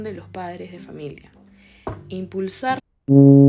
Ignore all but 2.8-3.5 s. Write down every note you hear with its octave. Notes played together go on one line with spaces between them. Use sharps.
C#3